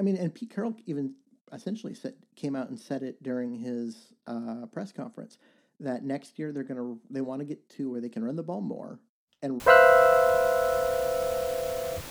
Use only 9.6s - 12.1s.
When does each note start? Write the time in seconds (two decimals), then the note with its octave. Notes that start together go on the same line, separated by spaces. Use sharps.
9.66 B4 C5 E5 F5 E6 F#6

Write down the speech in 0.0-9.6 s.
mean, and Pete Carroll even essentially said came out and said it during his uh, press conference that next year they're gonna they want to get to where they can run the ball more and